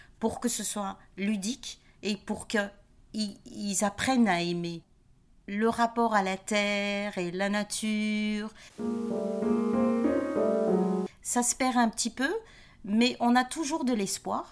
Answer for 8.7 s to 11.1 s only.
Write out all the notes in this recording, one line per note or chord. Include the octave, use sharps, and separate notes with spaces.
G#3 A#3
G3 A3
G#3 A#3
A#3 C4
C#4 D#4
G3 A3
F#3 G#3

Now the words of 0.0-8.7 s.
pour que ce soit ludique et pour qu'ils apprennent à aimer. Le rapport à la terre et la nature,